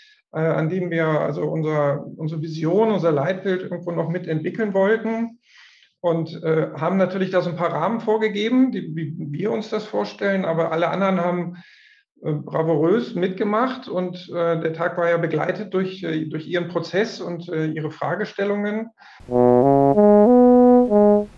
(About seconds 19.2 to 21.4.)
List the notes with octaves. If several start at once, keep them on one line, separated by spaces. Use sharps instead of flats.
B2
C#3
G#3
B3
G#3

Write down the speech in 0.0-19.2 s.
äh, an dem wir also unser, unsere Vision, unser Leitbild irgendwo noch mitentwickeln wollten und haben natürlich da so ein paar Rahmen vorgegeben, die, wie wir uns das vorstellen, aber alle anderen haben äh, bravourös mitgemacht und äh, der Tag war ja begleitet durch, äh, durch ihren Prozess und äh, ihre Fragestellungen.